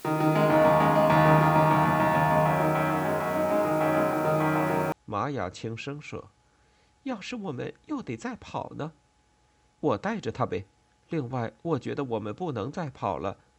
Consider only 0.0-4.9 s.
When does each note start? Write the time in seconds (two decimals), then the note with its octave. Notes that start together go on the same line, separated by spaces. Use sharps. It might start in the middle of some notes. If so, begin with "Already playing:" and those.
0.05 D#3
0.20 D#3
0.35 G#3
0.50 D#2
0.65 D#2
0.80 G#3
0.95 G#3
1.10 D#2
1.25 D#3
1.41 D#3
1.56 D#2
1.71 D#2
1.85 D#2
2.00 D#2
2.15 D#2
2.30 G#3
2.45 F#2
2.60 D#3
2.75 F#2
2.90 F#2
3.05 G#3
3.20 F#2
3.36 D#4
3.50 G#3
3.65 D#3
3.80 F#2
3.95 G#3
4.10 D#3
4.25 D#3
4.40 F#2
4.55 F#2
4.70 D#3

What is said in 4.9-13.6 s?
玛雅轻声说：“要是我们又得再跑呢？我带着他呗。另外，我觉得我们不能再跑了，